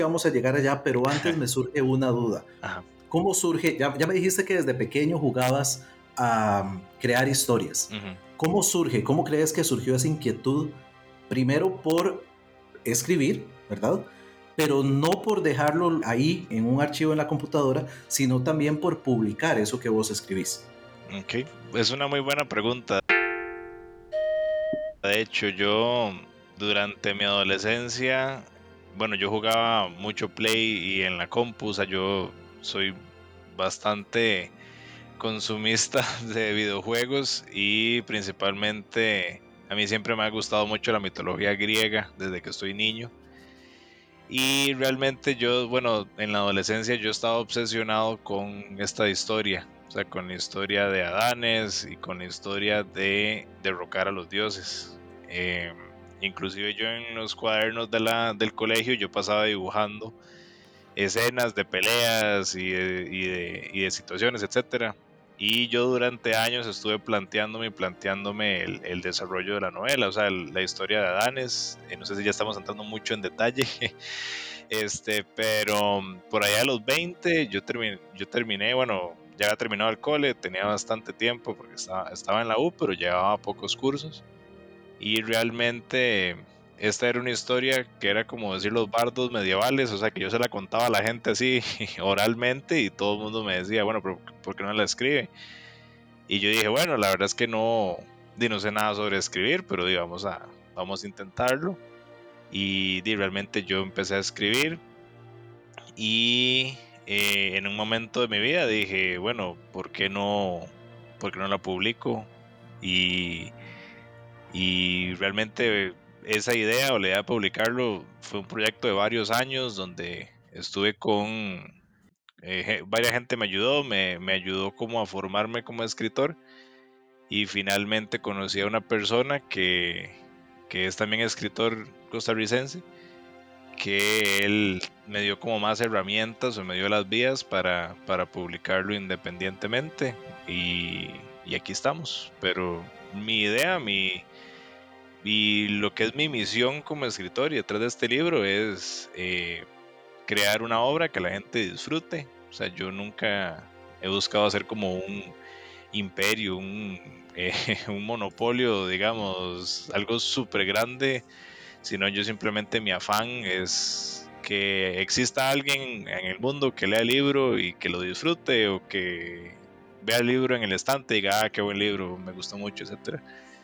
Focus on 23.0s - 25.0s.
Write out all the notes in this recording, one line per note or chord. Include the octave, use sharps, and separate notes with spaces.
F4 G4 A4
D#5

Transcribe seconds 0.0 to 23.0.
vamos a llegar allá, pero antes me surge una duda. ¿Cómo surge? Ya, me dijiste que desde pequeño jugabas a crear historias. ¿Cómo surge? ¿Cómo crees que surgió esa inquietud? Primero por escribir, ¿verdad? Pero no por dejarlo ahí en un archivo en la computadora, sino también por publicar eso que vos escribís. Ok, es una muy buena pregunta.